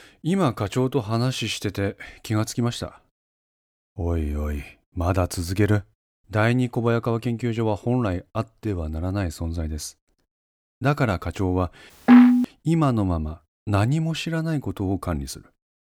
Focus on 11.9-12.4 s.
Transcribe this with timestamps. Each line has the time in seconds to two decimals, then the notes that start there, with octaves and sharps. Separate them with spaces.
12.08 B3